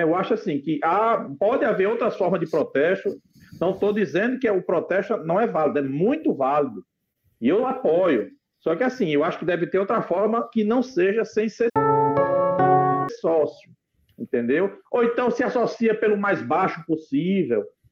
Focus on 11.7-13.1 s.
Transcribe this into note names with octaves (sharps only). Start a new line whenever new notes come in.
C#3 A4
F3 C#5
C#3 F#4